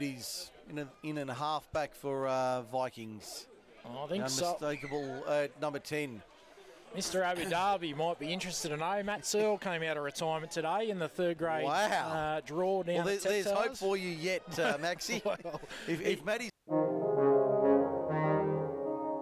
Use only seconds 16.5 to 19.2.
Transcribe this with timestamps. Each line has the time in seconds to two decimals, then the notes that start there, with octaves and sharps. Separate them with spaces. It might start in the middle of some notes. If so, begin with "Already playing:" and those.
16.70 D#3 F3
16.84 C3
17.01 G#3
17.15 C#3 G#3
17.31 C3
17.47 G#3
17.61 F2 C#3
17.78 D#3
17.92 F2
18.08 F2 D#3
18.23 G3
18.38 F2
18.54 C#3
18.69 C#3
18.84 D#4
18.99 C#3